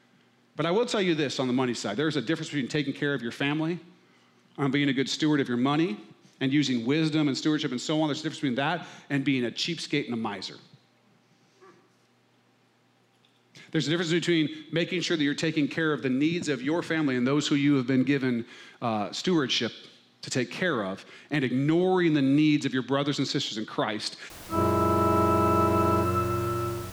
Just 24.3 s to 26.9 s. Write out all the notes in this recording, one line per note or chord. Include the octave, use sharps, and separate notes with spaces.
F#2 A#2 G#3 E4 E6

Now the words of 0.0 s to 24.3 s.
But I will tell you this on the money side there's a difference between taking care of your family and being a good steward of your money and using wisdom and stewardship and so on. There's a difference between that and being a cheapskate and a miser. There's a difference between making sure that you're taking care of the needs of your family and those who you have been given uh, stewardship to take care of and ignoring the needs of your brothers and sisters in Christ